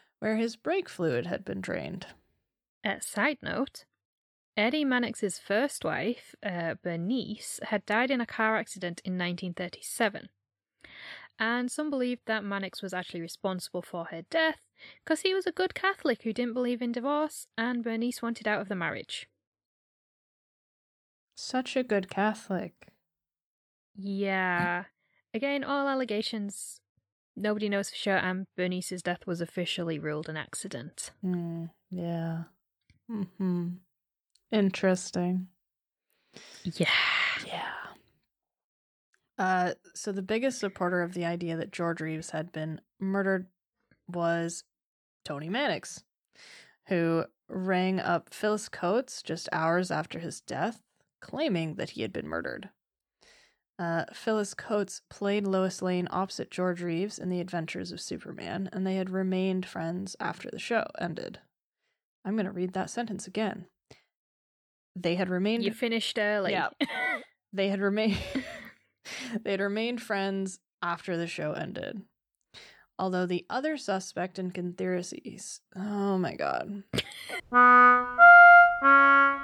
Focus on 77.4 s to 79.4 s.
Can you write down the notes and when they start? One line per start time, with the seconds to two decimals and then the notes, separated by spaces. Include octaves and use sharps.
77.54 B3
78.20 F5
78.83 C#4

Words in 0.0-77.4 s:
where his brake fluid had been drained. Uh, side note Eddie Mannix's first wife, uh, Bernice, had died in a car accident in 1937. And some believed that Mannix was actually responsible for her death because he was a good Catholic who didn't believe in divorce, and Bernice wanted out of the marriage. Such a good Catholic. Yeah. Again, all allegations. Nobody knows for sure, and Bernice's death was officially ruled an accident. Hmm. yeah. Hmm. Interesting. Yeah. Yeah. Uh, so the biggest supporter of the idea that George Reeves had been murdered was Toni Mannix, who rang up Phyllis Coates just hours after his death, claiming that he had been murdered. Uh, Phyllis Coates played Lois Lane opposite George Reeves in The Adventures of Superman, and they had remained friends after the show ended. I'm going to read that sentence again. They had remained You finished early. Yeah. they had remained they had remained friends after the show ended. Although the other suspect in conspiracies, oh my god,